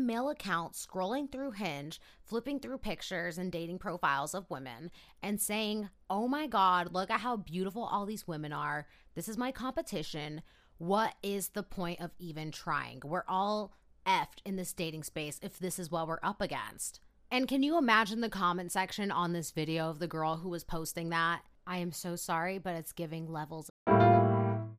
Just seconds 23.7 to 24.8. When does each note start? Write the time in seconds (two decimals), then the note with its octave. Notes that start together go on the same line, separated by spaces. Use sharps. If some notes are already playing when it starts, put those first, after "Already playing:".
23.87 A2 G3 A#3 E4
24.00 F4
24.13 E4